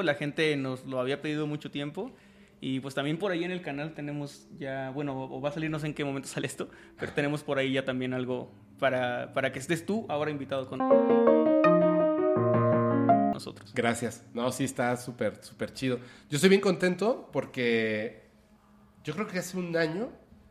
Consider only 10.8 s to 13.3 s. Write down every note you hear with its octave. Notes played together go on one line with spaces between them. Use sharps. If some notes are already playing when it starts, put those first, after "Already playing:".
Already playing: C4
A#3 C#5
A#3
D#4 C#5
D#4
F3 D#5
D#4
D#4
F#4
A#2
A#2
A#2
C#4
G#3 F5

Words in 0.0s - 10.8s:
La gente nos lo había pedido mucho tiempo. Y pues también por ahí en el canal tenemos ya, bueno, o va a salir, no sé en qué momento sale esto, pero tenemos por ahí ya también algo para, para que estés tú ahora invitado con